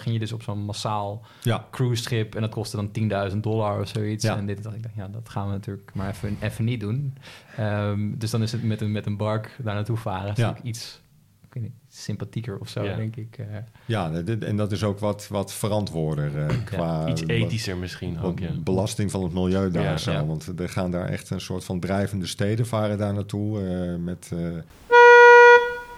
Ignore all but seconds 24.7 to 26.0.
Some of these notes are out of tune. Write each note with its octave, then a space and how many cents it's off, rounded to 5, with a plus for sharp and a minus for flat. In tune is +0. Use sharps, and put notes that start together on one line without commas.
B4 -45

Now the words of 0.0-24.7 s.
ging je dus op zo'n massaal Ja, cruise schip... en dat kostte dan 10.000 dollar of zoiets. Ja. En dit dacht ik, dacht, ja, dat gaan we natuurlijk maar even, even niet doen. Ehm, dus dan is het met een, met een bark daar naartoe varen... Ja. iets ik weet niet, sympathieker of zo, Ja. denk ik. eh. ja dit- en dat is ook wat, wat verantwoorder eh, qua... Iets ethischer misschien ook, ja. Belasting van het milieu daar Ja, zo. ja. Want er gaan daar echt een soort van drijvende steden varen daar naartoe. eh, met, eh,